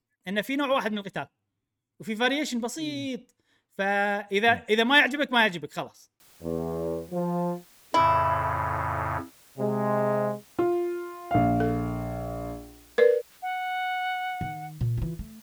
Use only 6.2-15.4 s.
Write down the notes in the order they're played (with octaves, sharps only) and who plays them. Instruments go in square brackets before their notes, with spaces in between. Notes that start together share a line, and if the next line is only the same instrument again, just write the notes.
[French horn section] E2
F3
[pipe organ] F2 A2 C#3 [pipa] E4
[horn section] C3 G#3
[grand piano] F4
A#1 F5
[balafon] A4
A#4 B4 D5
[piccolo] F#5
[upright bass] D#3
A#2
E3 F4
A3